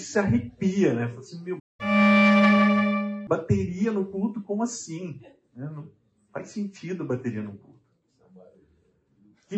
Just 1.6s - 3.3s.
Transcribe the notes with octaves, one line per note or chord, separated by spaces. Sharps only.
G#3 D5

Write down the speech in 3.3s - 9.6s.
bateria no culto, como assim? É, não faz sentido bateria no culto. Que